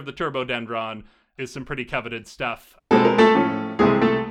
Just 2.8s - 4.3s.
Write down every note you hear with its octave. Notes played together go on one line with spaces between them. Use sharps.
B2 G#3 C4 A4
A#4
A3 A4
A2 F3 A3 C#4
C2 C3 E3 G#3 A3 G#4
A3 A4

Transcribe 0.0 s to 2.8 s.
the turbodendron is some pretty coveted stuff.